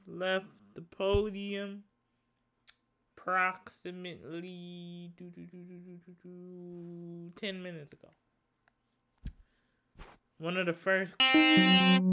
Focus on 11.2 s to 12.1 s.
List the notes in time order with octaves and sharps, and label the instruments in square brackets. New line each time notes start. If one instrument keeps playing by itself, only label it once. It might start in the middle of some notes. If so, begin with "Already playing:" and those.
Already playing: [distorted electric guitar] C4
[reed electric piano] D#4
F#3
F#3